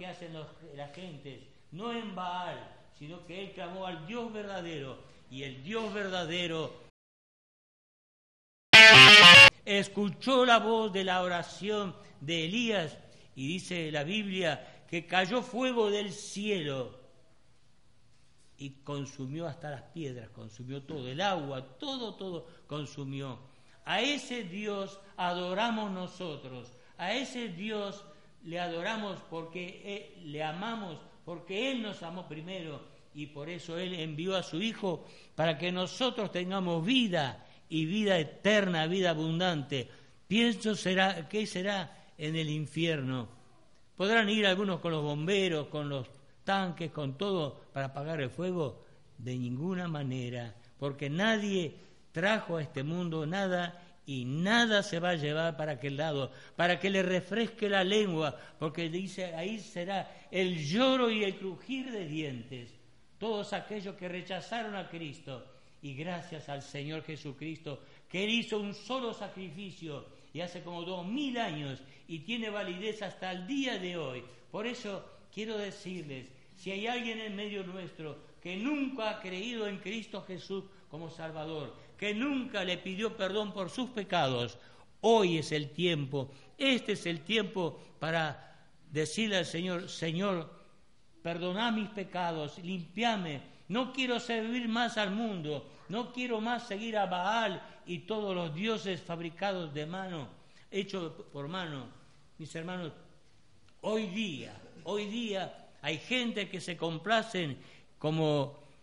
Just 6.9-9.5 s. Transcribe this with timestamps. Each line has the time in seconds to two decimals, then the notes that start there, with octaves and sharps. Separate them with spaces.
8.74 A3
8.95 C3
9.08 G#3
9.23 F3
9.35 A4 C#5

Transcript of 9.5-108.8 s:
escuchó la voz de la oración de Elías y dice la Biblia que cayó fuego del cielo y consumió hasta las piedras, consumió todo, el agua, todo, todo consumió. A ese Dios adoramos nosotros, a ese Dios le adoramos porque le amamos, porque Él nos amó primero y por eso Él envió a su Hijo para que nosotros tengamos vida y vida eterna, vida abundante. Pienso será, ¿qué será en el infierno? ¿Podrán ir algunos con los bomberos, con los tanques, con todo para apagar el fuego? De ninguna manera, porque nadie trajo a este mundo nada y nada se va a llevar para aquel lado, para que le refresque la lengua, porque dice, ahí será el lloro y el crujir de dientes. Todos aquellos que rechazaron a Cristo, y gracias al Señor Jesucristo, que hizo un solo sacrificio y hace como dos mil años y tiene validez hasta el día de hoy. Por eso quiero decirles, si hay alguien en medio nuestro que nunca ha creído en Cristo Jesús como Salvador, que nunca le pidió perdón por sus pecados, hoy es el tiempo, este es el tiempo para decirle al Señor, Señor, perdona mis pecados, limpiame, no quiero servir más al mundo, no quiero más seguir a Baal y todos los dioses fabricados de mano, hechos por mano. Mis hermanos, hoy día, hoy día hay gente que se complacen como